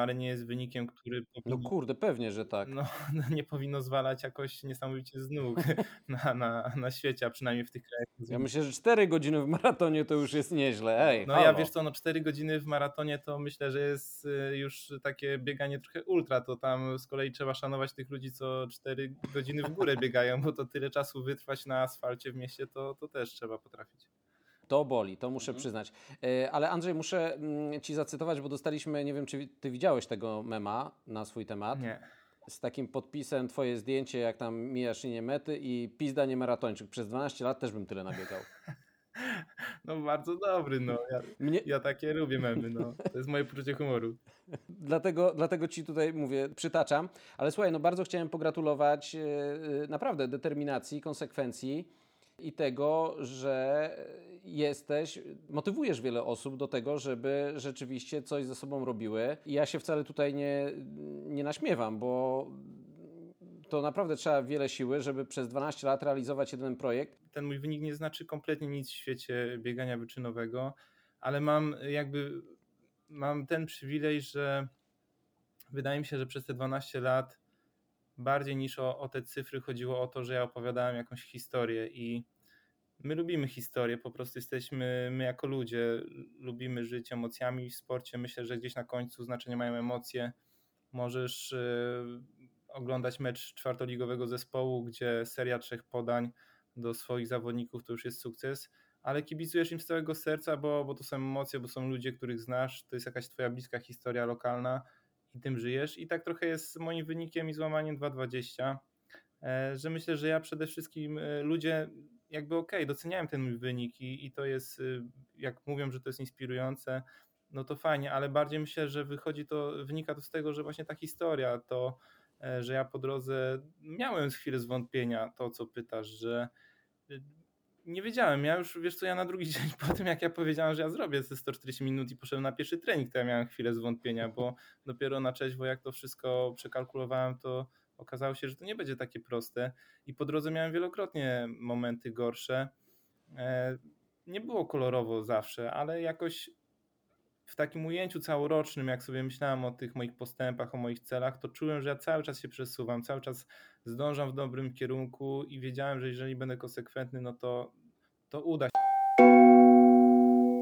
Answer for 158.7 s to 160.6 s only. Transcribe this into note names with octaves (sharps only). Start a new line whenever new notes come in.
G5
B3 F#4 B4 F5 G5 C#7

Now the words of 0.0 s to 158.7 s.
ale nie jest wynikiem, który No powinno, kurde, pewnie, że tak. no, nie powinno zwalać jakoś niesamowicie z nóg na, na, na świecie, a przynajmniej w tych krajach. Ja myślę, że 4 godziny w maratonie to już jest nieźle. Ej, No halo. ja wiesz co, no 4 godziny w maratonie to myślę, że jest y, już takie bieganie trochę ultra, to tam z kolei trzeba szanować tych ludzi, co 4 godziny w górę biegają, bo to tyle czasu wytrwać na asfalcie w mieście, to, to też trzeba potrafić. To boli, to muszę Mhm. przyznać. E, Ale Andrzej, muszę mm, Ci zacytować, bo dostaliśmy, nie wiem, czy Ty widziałeś tego mema na swój temat, Nie. z takim podpisem Twoje zdjęcie, jak tam mijasz linię mety i pizda nie maratończyk. Przez 12 lat też bym tyle nabiegał. No bardzo dobry, no. Ja, Mnie, ja takie lubię memy, no. To jest moje poczucie humoru. Dlatego, dlatego ci tutaj mówię, przytaczam. Ale słuchaj, no bardzo chciałem pogratulować e, e, naprawdę determinacji, konsekwencji i tego, że jesteś, motywujesz wiele osób do tego, żeby rzeczywiście coś ze sobą robiły. I ja się wcale tutaj nie, nie naśmiewam, bo to naprawdę trzeba wiele siły, żeby przez 12 lat realizować jeden projekt. ten mój wynik nie znaczy kompletnie nic w świecie biegania wyczynowego, ale mam jakby mam ten przywilej, że wydaje mi się, że przez te 12 lat bardziej niż o, o te cyfry chodziło o to, że ja opowiadałem jakąś historię i my lubimy historię, po prostu jesteśmy, my jako ludzie lubimy żyć emocjami w sporcie. Myślę, że gdzieś na końcu znaczenie mają emocje. Możesz yy, oglądać mecz czwartoligowego zespołu, gdzie seria trzech podań do swoich zawodników to już jest sukces, ale kibicujesz im z całego serca, bo, bo to są emocje, bo są ludzie, których znasz, to jest jakaś twoja bliska historia lokalna i tym żyjesz. I tak trochę jest moim wynikiem i złamaniem 2,20, e, że myślę, że ja przede wszystkim e, ludzie jakby okej, okay, doceniałem ten mój wynik i, i to jest, y, jak mówią, że to jest inspirujące, no to fajnie, ale bardziej myślę, że wychodzi to, wynika to z tego, że właśnie ta historia, to, e, że ja po drodze miałem chwilę zwątpienia, to co pytasz, że nie wiedziałem, ja już, wiesz co, ja na drugi dzień po tym, jak ja powiedziałem, że ja zrobię te 140 minut i poszedłem na pierwszy trening, to ja miałem chwilę zwątpienia, bo dopiero na trzeźwo, jak to wszystko przekalkulowałem, to okazało się, że to nie będzie takie proste i po drodze miałem wielokrotnie momenty gorsze. E, Nie było kolorowo zawsze, ale jakoś w takim ujęciu całorocznym, jak sobie myślałem o tych moich postępach, o moich celach, to czułem, że ja cały czas się przesuwam, cały czas zdążam w dobrym kierunku i wiedziałem, że jeżeli będę konsekwentny, no to, to uda